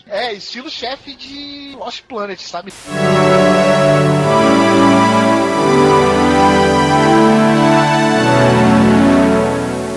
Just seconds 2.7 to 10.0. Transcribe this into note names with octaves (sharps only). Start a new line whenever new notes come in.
G2 D3 F#3 C#5 E5
A2 G3 C#4 E4 B5 D6
E2 D3 G3 B3 B5 D6
G5 B5
D3 A3 E4
F#5 A5
E2 B2 F#3 A3 C#4